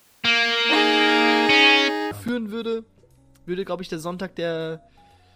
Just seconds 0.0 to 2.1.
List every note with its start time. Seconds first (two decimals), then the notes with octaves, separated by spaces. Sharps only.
0.25 A#3
0.69 D#4 G#4
1.49 C#4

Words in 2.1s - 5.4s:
führen würde, würde, glaube ich, der Sonntag der,